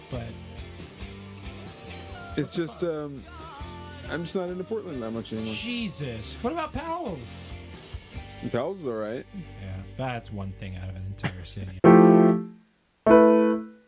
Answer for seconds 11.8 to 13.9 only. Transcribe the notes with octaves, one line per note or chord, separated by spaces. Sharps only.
F3 A3 E4 G4
A3 E4 B4